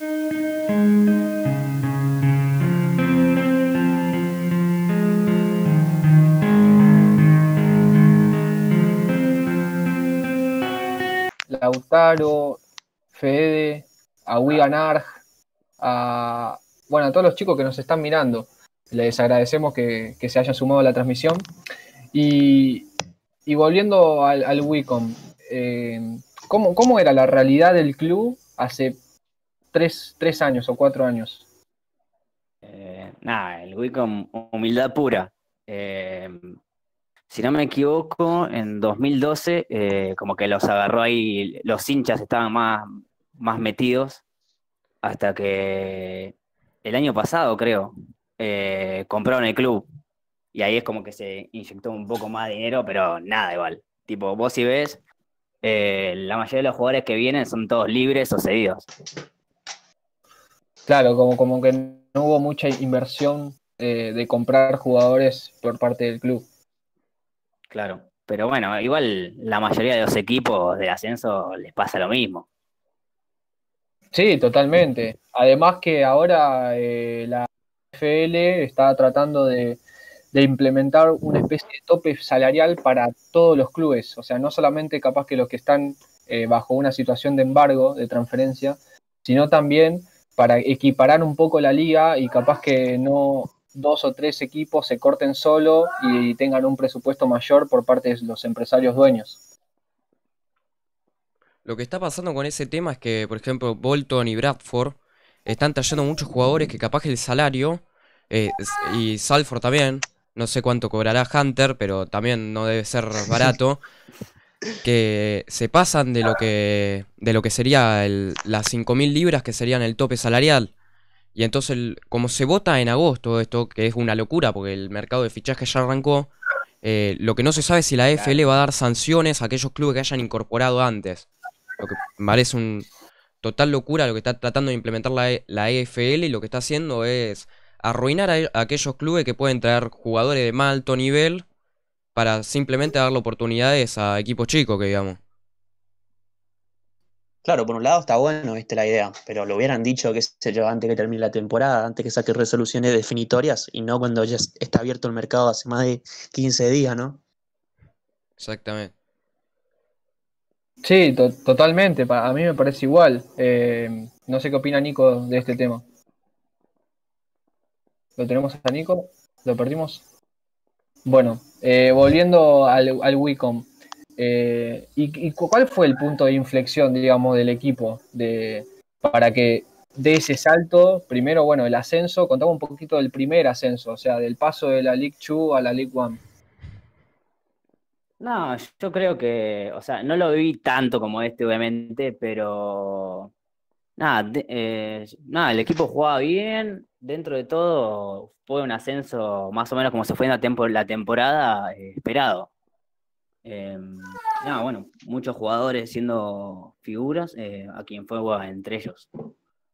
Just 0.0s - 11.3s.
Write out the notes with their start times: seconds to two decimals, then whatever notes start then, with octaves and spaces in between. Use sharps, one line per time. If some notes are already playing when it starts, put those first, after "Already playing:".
Already playing: D#4
0.31 D#4
0.69 G#3
1.07 D#4
1.45 C#3
1.83 C#3
2.23 C#3
2.60 F3
2.99 C4
3.37 C4
3.75 F3
4.13 F3
4.51 F3
4.89 G#3
5.27 F3
5.66 D#3
6.04 D#3
6.42 G#3
6.80 D#3
7.18 D#3
7.57 G#3
7.95 D#3
8.33 G#3
8.71 F3
9.09 C4
9.47 F3
9.86 C4
10.24 C4
10.62 F#4
11.00 F#4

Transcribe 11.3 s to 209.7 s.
Lautaro, Fede, a Wigan Arg, a, bueno, a todos los chicos que nos están mirando. Les agradecemos que, que se hayan sumado a la transmisión. Y, y volviendo al, al Wicom, eh, ¿cómo, cómo era la realidad del club hace tres, tres años o cuatro años? Eh, nada, el Wicom, humildad pura. Eh, si no me equivoco, en 2012, eh, como que los agarró ahí, los hinchas estaban más, más metidos, hasta que el año pasado, creo, compraron el club. Y ahí es como que se inyectó un poco más de dinero, pero nada igual. Tipo, vos si ves, eh, la mayoría de los jugadores que vienen son todos libres o cedidos. Claro, como, como que no hubo mucha inversión eh, de comprar jugadores por parte del club. Claro, pero bueno, igual la mayoría de los equipos de ascenso les pasa lo mismo. Sí, totalmente. Además que ahora eh, la FL está tratando de, de implementar una especie de tope salarial para todos los clubes. O sea, no solamente capaz que los que están eh, bajo una situación de embargo, de transferencia, sino también para equiparar un poco la liga y capaz que no dos o tres equipos se corten solo y tengan un presupuesto mayor por parte de los empresarios dueños. Lo que está pasando con ese tema es que, por ejemplo, Bolton y Bradford están trayendo muchos jugadores que capaz el salario, eh, y Salford también, no sé cuánto cobrará Hunter, pero también no debe ser barato, que se pasan de lo que, de lo que sería el- las 5.000 libras que serían el tope salarial. Y entonces, el- como se vota en agosto esto, que es una locura porque el mercado de fichaje ya arrancó, eh, lo que no se sabe es si la FL va a dar sanciones a aquellos clubes que hayan incorporado antes. Lo que parece un total locura lo que está tratando de implementar la, E- la EFL y lo que está haciendo es arruinar a, a aquellos clubes que pueden traer jugadores de más alto nivel para simplemente darle oportunidades a equipos chicos, que digamos. Claro, por un lado está bueno, viste, la idea, pero lo hubieran dicho, qué sé yo, antes que termine la temporada, antes que saque resoluciones definitorias y no cuando ya es- está abierto el mercado hace más de 15 días, ¿no? Exactamente. Sí, to- totalmente. pa- A mí me parece igual. Eh, no sé qué opina Nico de este tema. ¿Lo tenemos a Nico? ¿Lo perdimos? Bueno, eh, volviendo al, al Wicom. eh, ¿y, y cu- cuál fue el punto de inflexión, digamos, del equipo de, para que dé ese salto? Primero, bueno, el ascenso. Contamos un poquito del primer ascenso, o sea, del paso de la League 2 a la League 1. No, yo creo que, o sea, no lo viví tanto como este, obviamente, pero nada, de- eh, nada, el equipo jugaba bien, dentro de todo fue un ascenso más o menos como se fue en la, tempo- la temporada eh, esperado. Eh, nada, bueno, muchos jugadores siendo figuras, eh, a quien fue entre ellos.